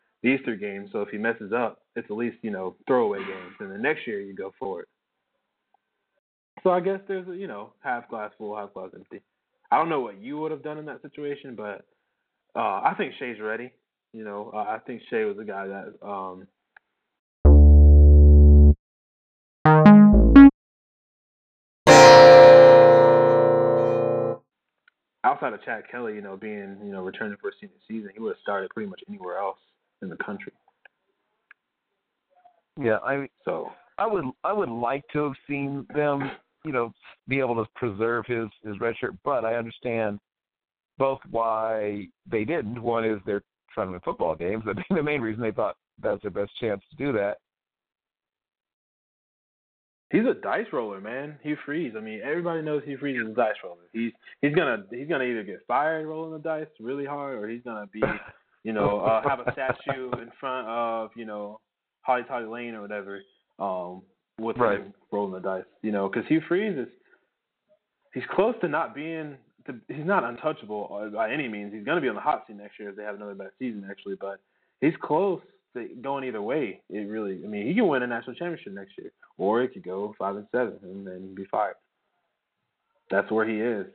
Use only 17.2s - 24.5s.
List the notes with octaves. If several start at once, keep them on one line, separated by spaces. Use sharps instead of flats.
D2
D#3
G#3
A1
C#4
A#2 D3 C4